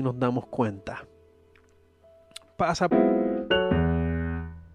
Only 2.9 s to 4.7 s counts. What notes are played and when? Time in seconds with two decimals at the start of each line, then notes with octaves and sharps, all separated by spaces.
2.91 F#3 G#3 B3 C4 E4 F4
3.50 F#3 A4 C#5 F#6 F7
3.71 E2